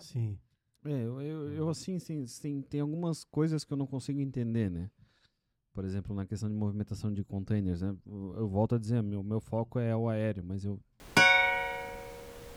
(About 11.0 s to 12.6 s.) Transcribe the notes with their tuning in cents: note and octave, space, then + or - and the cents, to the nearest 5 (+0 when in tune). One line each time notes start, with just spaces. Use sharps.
A#4 +30 C#5 -15 F#5 +0